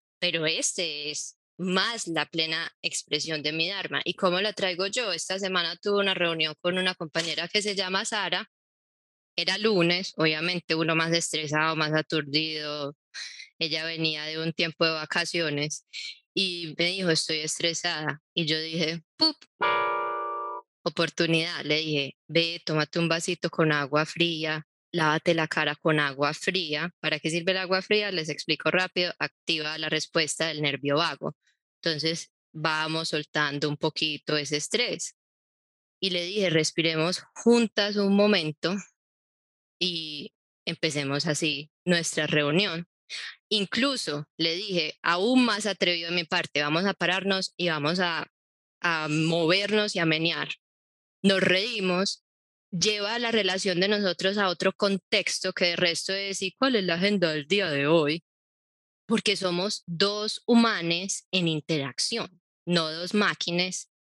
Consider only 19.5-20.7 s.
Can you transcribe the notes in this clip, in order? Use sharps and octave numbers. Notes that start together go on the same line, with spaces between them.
F4 G#4 A#4 B4 C#5 D5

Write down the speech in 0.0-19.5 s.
pero este es más la plena expresión de mi Dharma. ¿Y cómo la traigo yo? Esta semana tuve una reunión con una compañera que se llama Sara. Era lunes, obviamente uno más estresado, más aturdido, ella venía de un tiempo de vacaciones y me dijo, estoy estresada. Y yo dije, ¡pup!